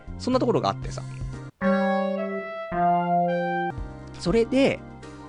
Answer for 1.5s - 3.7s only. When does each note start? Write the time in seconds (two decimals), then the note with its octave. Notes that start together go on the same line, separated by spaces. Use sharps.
1.62 G3 C#5
2.17 E5
2.72 F3 F5
3.27 G5